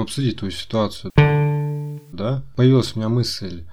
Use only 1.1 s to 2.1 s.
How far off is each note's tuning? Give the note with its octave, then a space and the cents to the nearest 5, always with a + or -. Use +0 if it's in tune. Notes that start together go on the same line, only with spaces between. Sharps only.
D3 +0